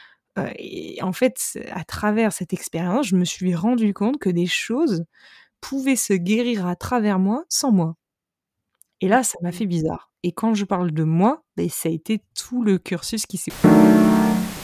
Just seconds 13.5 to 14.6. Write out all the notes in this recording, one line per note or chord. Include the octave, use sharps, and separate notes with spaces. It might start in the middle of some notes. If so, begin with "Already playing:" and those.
D#3 F#3 A3 D4